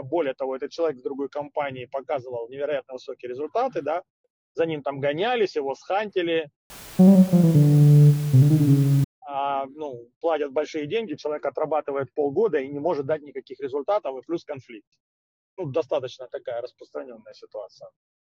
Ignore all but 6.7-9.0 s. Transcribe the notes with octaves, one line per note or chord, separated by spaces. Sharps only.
F#3
G3
F#3
F3
E3
D3
C3
D3
D#3
D3
C#3